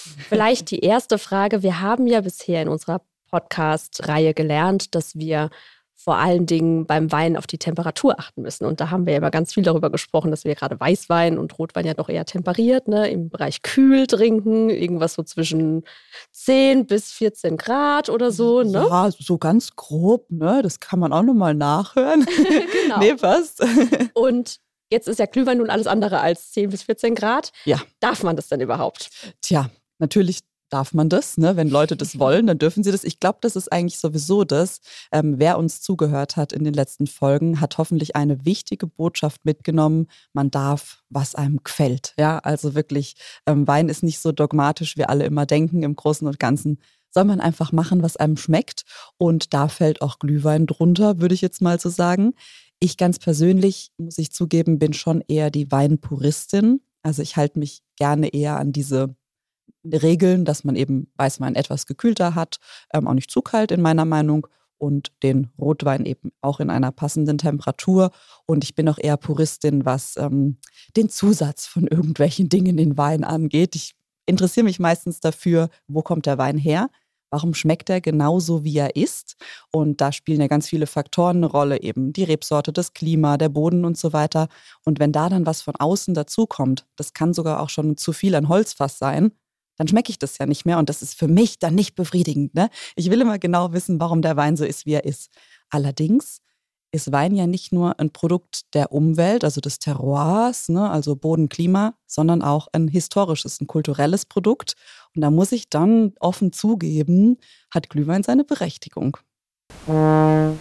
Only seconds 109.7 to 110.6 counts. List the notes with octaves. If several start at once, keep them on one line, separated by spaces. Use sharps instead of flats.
D#3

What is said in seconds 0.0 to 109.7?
Vielleicht die erste Frage. Wir haben ja bisher in unserer Podcast-Reihe gelernt, dass wir vor allen Dingen beim Wein auf die Temperatur achten müssen. Und da haben wir ja immer ganz viel darüber gesprochen, dass wir gerade Weißwein und Rotwein ja doch eher temperiert, ne, im Bereich kühl trinken, irgendwas so zwischen 10 bis 14 Grad oder so. Ne? Ja, so ganz grob, ne? Das kann man auch nochmal nachhören. genau. nee, passt. und Jetzt ist ja Glühwein nun alles andere als 10 bis 14 Grad. Ja. Darf man das denn überhaupt? Tja, natürlich darf man das. Ne? Wenn Leute das wollen, dann dürfen sie das. Ich glaube, das ist eigentlich sowieso das. Ähm, wer uns zugehört hat in den letzten Folgen, hat hoffentlich eine wichtige Botschaft mitgenommen. Man darf, was einem gefällt. Ja, also wirklich, ähm, Wein ist nicht so dogmatisch, wie alle immer denken. Im Großen und Ganzen soll man einfach machen, was einem schmeckt. Und da fällt auch Glühwein drunter, würde ich jetzt mal so sagen. Ich ganz persönlich, muss ich zugeben, bin schon eher die Weinpuristin. Also ich halte mich gerne eher an diese Regeln, dass man eben Weißwein etwas gekühlter hat, ähm, auch nicht zu kalt in meiner Meinung und den Rotwein eben auch in einer passenden Temperatur. Und ich bin auch eher Puristin, was ähm, den Zusatz von irgendwelchen Dingen in Wein angeht. Ich interessiere mich meistens dafür, wo kommt der Wein her? Warum schmeckt er genauso, wie er ist? Und da spielen ja ganz viele Faktoren eine Rolle, eben die Rebsorte, das Klima, der Boden und so weiter. Und wenn da dann was von außen dazukommt, das kann sogar auch schon zu viel an Holzfass sein, dann schmecke ich das ja nicht mehr und das ist für mich dann nicht befriedigend. Ne? Ich will immer genau wissen, warum der Wein so ist, wie er ist. Allerdings ist Wein ja nicht nur ein Produkt der Umwelt, also des Terroirs, ne, also Boden, Klima, sondern auch ein historisches, ein kulturelles Produkt. Und da muss ich dann offen zugeben, hat Glühwein seine Berechtigung.